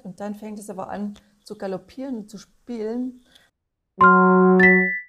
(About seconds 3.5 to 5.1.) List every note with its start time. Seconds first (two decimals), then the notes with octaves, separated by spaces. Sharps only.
4.01 F#3 C6 F6
4.60 A6 B6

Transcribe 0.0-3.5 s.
und dann fängt es aber an zu galoppieren und zu spielen.